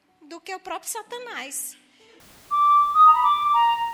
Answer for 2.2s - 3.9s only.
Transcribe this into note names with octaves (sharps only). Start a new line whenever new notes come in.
D6
D#6
A#5
B5
D6
A#5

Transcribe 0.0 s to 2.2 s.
do que o próprio Satanás.